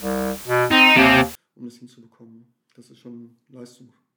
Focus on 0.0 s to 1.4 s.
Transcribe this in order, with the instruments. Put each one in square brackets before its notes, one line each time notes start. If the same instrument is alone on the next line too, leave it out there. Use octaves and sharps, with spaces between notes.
[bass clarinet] C2
B2
[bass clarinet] C4 [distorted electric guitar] D#4
[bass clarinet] D#2 [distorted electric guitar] C3 C4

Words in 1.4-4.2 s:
um das hinzubekommen das ist schon Leistung.